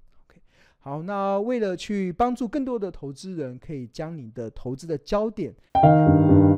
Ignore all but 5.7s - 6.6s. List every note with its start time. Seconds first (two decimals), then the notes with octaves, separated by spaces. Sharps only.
5.75 G5
5.83 D#3 F5
6.06 G2
6.29 G2